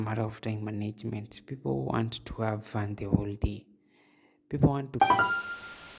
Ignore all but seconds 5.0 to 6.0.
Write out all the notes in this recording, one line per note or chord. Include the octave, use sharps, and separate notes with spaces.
G5
B5
F6